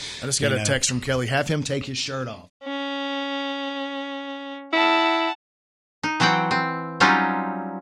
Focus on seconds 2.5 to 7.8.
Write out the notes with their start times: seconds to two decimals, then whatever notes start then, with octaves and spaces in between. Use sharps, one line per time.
2.63 C#4
4.73 E4 F#5 A5
6.03 D#4
6.20 E3 F#3 C4 F#5 G5
6.51 C4
7.00 F#3 G3 C4 C#4 D#4 F4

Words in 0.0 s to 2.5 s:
I just got You a know. text from Kelly. Have him take his shirt off.